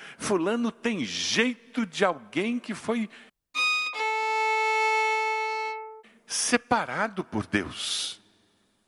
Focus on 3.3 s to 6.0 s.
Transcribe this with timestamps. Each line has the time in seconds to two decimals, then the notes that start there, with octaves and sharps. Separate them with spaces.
3.55 D#6
3.95 A4